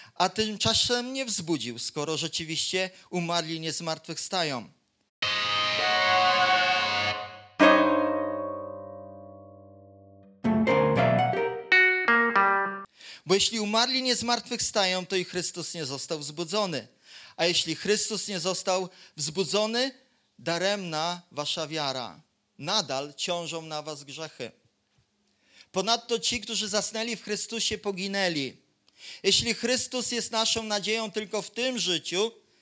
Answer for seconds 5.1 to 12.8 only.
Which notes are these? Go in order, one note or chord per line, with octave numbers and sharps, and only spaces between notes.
C5 D#5
C#5 F#5
G2 D#4 C5 C#5 D#5
C#2 F#2 A3
D2 G#2 C#4 A#4 C5
B2 F#3 D5 E5 F5
F#5
G4 A#4
F#4
A#3
G3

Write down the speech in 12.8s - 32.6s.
Bo jeśli umarli nie zmartwychwstają, to i Chrystus nie został wzbudzony. A jeśli Chrystus nie został wzbudzony, daremna wasza wiara. Nadal ciążą na was grzechy. Ponadto ci, którzy zasnęli w Chrystusie, poginęli. Jeśli Chrystus jest naszą nadzieją tylko w tym życiu,